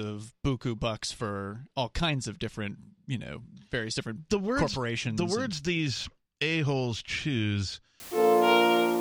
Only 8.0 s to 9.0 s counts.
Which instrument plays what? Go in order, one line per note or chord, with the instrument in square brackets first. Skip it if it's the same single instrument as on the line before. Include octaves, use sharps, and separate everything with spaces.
[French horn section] F3 A#3 D4 F4 [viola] A4
[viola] A#4